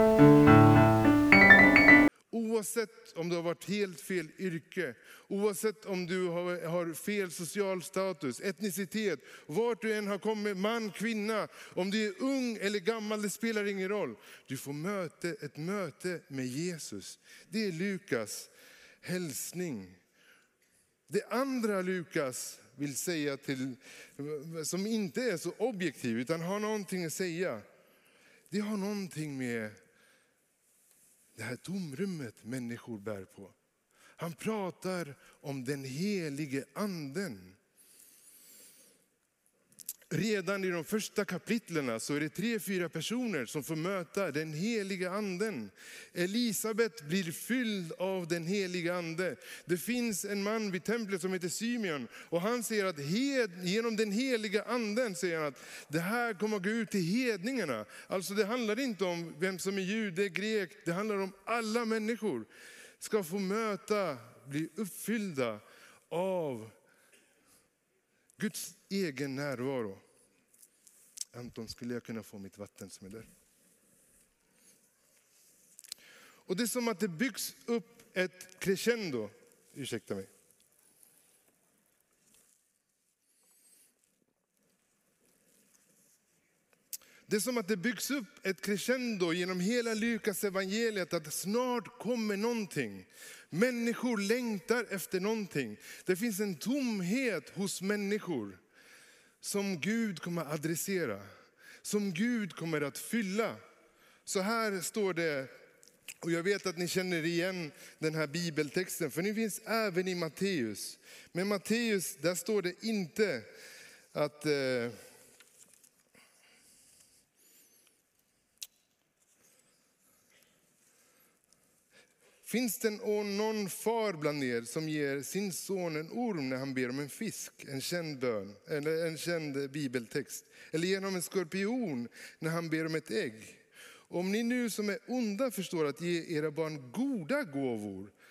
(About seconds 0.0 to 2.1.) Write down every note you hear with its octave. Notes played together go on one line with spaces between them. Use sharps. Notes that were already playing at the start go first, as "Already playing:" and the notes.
Already playing: A3
D3
A2
A2
D4
G3 C#7
B6
A6
D4 B6
C#7
D4 B6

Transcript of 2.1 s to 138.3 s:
Oavsett om du har varit helt fel yrke, oavsett om du har, fel social status, etnicitet, vart du än har kommit, man, kvinna, om du är ung eller gammal, det spelar ingen roll. Du får möte, ett möte med Jesus. Det är Lukas hälsning. Det andra Lukas vill säga till, som inte är så objektiv utan har någonting att säga, det har någonting med det här tomrummet människor bär på. Han pratar om den helige anden. Redan i de första kapitlen så är det tre, fyra personer som får möta den heliga anden. Elisabet blir fylld av den heliga ande. Det finns en man vid templet som heter Symeon och han säger att genom den heliga anden säger han att det här kommer att gå ut till hedningarna. Alltså det handlar inte om vem som är jude, grek, det handlar om alla människor ska få möta, bli uppfyllda av Guds egen närvaro. Anton, skulle jag kunna få mitt vatten som är där? Och det är som att det byggs upp ett crescendo, ursäkta mig. Det är som att det byggs upp ett crescendo genom hela Lukas evangeliet att snart kommer någonting. Människor längtar efter någonting. Det finns en tomhet hos människor som Gud kommer att adressera. Som Gud kommer att fylla. Så här står det, och jag vet att ni känner igen den här bibeltexten, för den finns även i Matteus. Men Matteus, där står det inte att eh, Finns det någon far bland er som ger sin son en orm när han ber om en fisk, en känd bön, eller en känd bibeltext? Eller ger honom en skorpion när han ber om ett ägg? Om ni nu som är onda förstår att ge era barn goda gåvor,